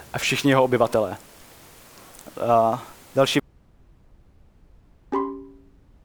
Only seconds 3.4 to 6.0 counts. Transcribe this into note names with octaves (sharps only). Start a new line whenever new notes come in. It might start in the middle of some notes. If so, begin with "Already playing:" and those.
C#4 G4 B5 C6